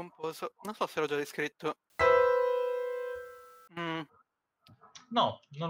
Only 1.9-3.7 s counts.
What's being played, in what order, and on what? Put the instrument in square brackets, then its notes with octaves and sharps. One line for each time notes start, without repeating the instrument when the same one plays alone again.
[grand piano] B4 C5 E6 B6